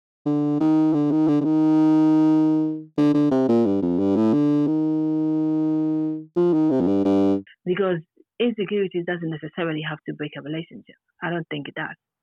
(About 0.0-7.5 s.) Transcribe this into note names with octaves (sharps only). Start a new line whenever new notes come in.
D3
D#3
D3
D#3
D3
D3
D#3
D3
D3
C3
A#2
G2
F2
G2
A2
D3
D#3
F3
D#3
C3
F2
G2
G2